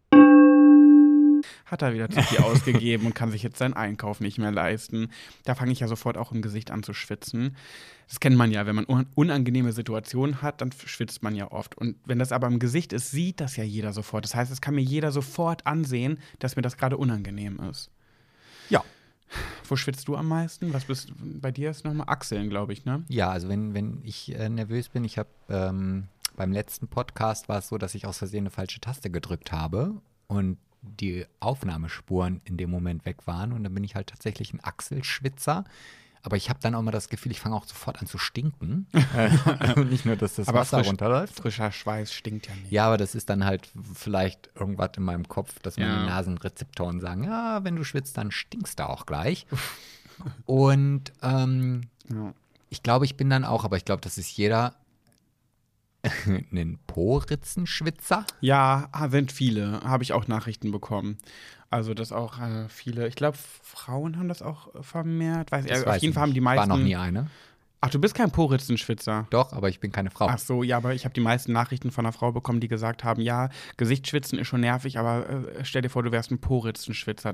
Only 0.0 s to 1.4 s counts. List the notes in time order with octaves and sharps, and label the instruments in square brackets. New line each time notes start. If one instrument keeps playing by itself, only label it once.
[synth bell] D4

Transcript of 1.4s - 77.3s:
hat er wieder zu viel ausgegeben und kann sich jetzt seinen Einkauf nicht mehr leisten. Da fange ich ja sofort auch im Gesicht an zu schwitzen. Das kennt man ja, wenn man un unangenehme Situationen hat, dann schwitzt man ja oft. Und wenn das aber im Gesicht ist, sieht das ja jeder sofort. Das heißt, es kann mir jeder sofort ansehen, dass mir das gerade unangenehm ist. Ja. Wo schwitzt du am meisten? Was bist bei dir ist nochmal Achseln, glaube ich, ne? Ja, also wenn, wenn ich äh, nervös bin, ich habe ähm, beim letzten Podcast war es so, dass ich aus Versehen eine falsche Taste gedrückt habe und die Aufnahmespuren in dem Moment weg waren und dann bin ich halt tatsächlich ein Achselschwitzer. Aber ich habe dann auch mal das Gefühl, ich fange auch sofort an zu stinken. Äh, nicht nur, dass das Aber Wasser frisch- runterläuft. Frischer Schweiß stinkt ja nicht. Ja, aber das ist dann halt vielleicht irgendwas in meinem Kopf, dass Ja. meine Nasenrezeptoren sagen, ja, wenn du schwitzt, dann stinkst du auch gleich. Und ähm, Ja. ich glaube, ich bin dann auch, aber ich glaube, das ist jeder ein Po-Ritzenschwitzer. Ja, sind viele. Habe ich auch Nachrichten bekommen. Also, dass auch äh, viele, ich glaube, Frauen haben das auch äh, vermehrt. Weiß, Das äh, weiß auf jeden ich Fall haben die meisten. War noch nie eine. Ach, du bist kein Poritzenschwitzer. Doch, aber ich bin keine Frau. Ach so, ja, aber ich habe die meisten Nachrichten von einer Frau bekommen, die gesagt haben, ja, Gesichtsschwitzen ist schon nervig, aber äh, stell dir vor, du wärst ein Poritzenschwitzer,